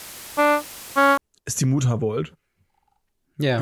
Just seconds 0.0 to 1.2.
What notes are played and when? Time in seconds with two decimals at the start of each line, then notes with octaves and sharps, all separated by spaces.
0.37 D4
0.96 C#4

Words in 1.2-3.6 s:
ist die Muttervolt Ja.